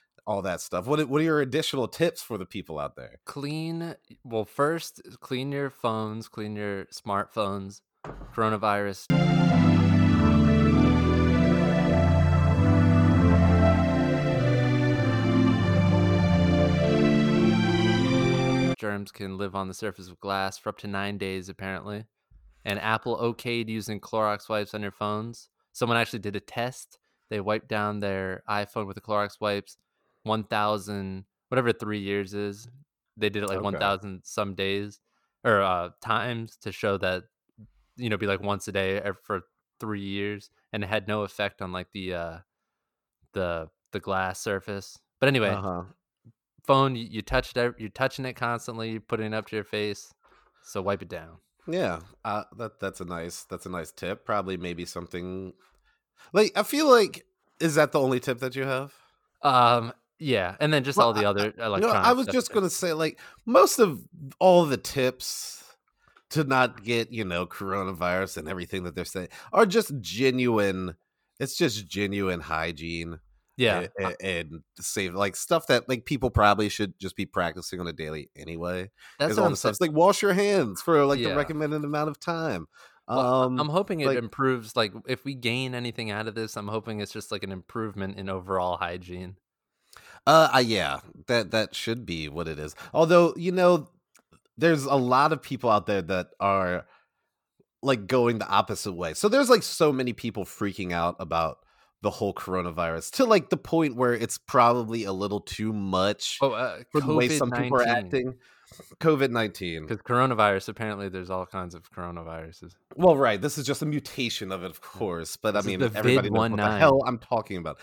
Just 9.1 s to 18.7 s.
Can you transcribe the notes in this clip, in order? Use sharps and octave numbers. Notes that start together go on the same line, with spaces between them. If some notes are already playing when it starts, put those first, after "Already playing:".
Already playing: D3 F3 C4 F5
G2 E3 B3 D4 E5
E2 D3 A3 D4
E2 B2 B3 D4 D5
D3 F3 B3 D4 E5
F2 D3 F3
G2 E3 B3 D4
F2 D3 F3 A3 C4
D3 F3 C4 E5
B2 B3 D4 D5
A2 F3 C4 D5
G2 D3 F3
F2 D3 F3 D5
D3 F3 A3 E5
A2 F3 A3 G5
B5
C3 F3 C4 D6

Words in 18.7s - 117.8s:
germs can live on the surface of glass for up to nine days, apparently. And Apple okayed using Clorox wipes on your phones. Someone actually did a test. They wiped down their iPhone with the Clorox wipes 1,000, whatever three years is. They did it like Okay. 1,000 some days or uh, times to show that, you know, be like once a day for three years. And it had no effect on like the, uh, the, the glass surface. But anyway, uh-huh phone you, you touch it you're touching it constantly you're putting it up to your face so wipe it down yeah uh, that that's a nice that's a nice tip probably maybe something like i feel like is that the only tip that you have um yeah and then just Well, all the I- other You know, I was just going to say, like, most of all the tips to not get, you know, coronavirus and everything that they're saying are just genuine. It's just genuine hygiene. yeah a- a- And, save, like, stuff that, like, people probably should just be practicing on a daily anyway. that's all the stuff. Like, wash your hands for, like, the recommended amount of time. Well, Um, i'm hoping it like- improves like if we gain anything out of this i'm hoping it's just like an improvement in overall hygiene Uh, uh, yeah, that that should be what it is. Although you know, there's a lot of people out there that are like going the opposite way. So there's like so many people freaking out about the whole coronavirus to like the point where it's probably a little too much oh uh, for the way some people are acting. COVID nineteen. because coronavirus apparently there's all kinds of coronaviruses Well, right. This is just a mutation of it, of course. But This I mean, the everybody knows what the VID-19. hell I'm talking about.